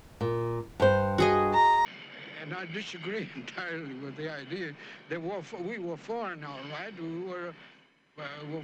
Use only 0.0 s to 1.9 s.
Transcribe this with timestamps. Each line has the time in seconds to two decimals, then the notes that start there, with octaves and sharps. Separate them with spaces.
0.21 A#2
0.80 G2 C5
1.18 F#4 G#4 D#5
1.54 A#5